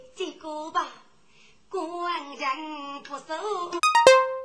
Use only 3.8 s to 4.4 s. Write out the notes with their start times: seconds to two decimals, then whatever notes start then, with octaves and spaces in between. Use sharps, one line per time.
3.83 D#6
3.95 A#5
4.07 C5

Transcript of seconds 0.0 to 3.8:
再过吧。官人不守